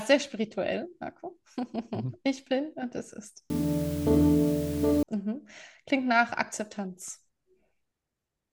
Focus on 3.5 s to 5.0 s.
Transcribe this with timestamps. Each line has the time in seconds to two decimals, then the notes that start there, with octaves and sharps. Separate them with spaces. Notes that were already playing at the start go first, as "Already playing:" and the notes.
Already playing: E2 D3 A3 D4
4.06 E2 D3 A3 D4
4.83 D3 A3 D4